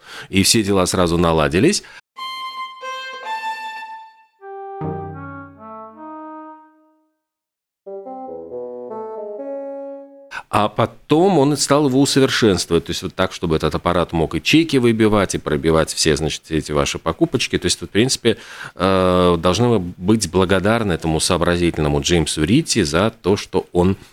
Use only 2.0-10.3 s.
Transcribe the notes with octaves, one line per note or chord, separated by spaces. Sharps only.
C6
C5
A5
G4
F#2 D#3
C#4
A3
D#4
G3
C4
E2
B2
A3
G#3
C#4